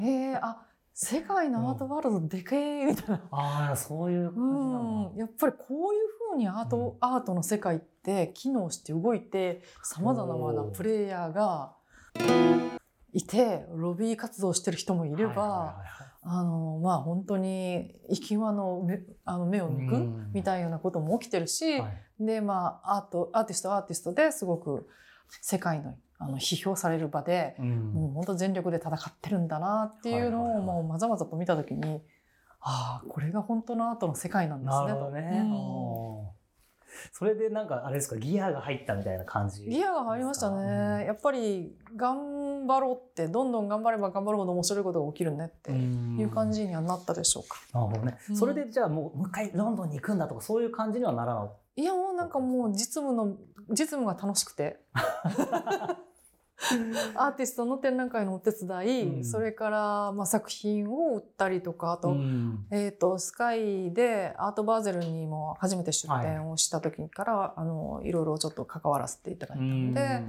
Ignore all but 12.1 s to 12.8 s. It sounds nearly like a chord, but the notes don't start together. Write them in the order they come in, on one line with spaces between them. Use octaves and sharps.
E4 F4 E3 B3